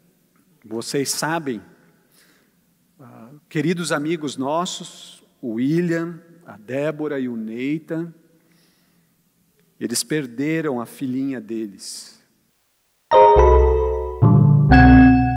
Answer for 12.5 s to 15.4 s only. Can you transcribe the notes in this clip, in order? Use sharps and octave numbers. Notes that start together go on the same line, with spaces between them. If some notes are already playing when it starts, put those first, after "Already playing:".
G#4 C5 D#5 A#5
C2 F#4 A4 B5
A#2 D3 F3 G3
C2 B2 C4 F#5 G#6 E7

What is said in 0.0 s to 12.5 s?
vocês sabem, uh, queridos amigos nossos, o William, a Débora e o Neita, eles perderam a filhinha deles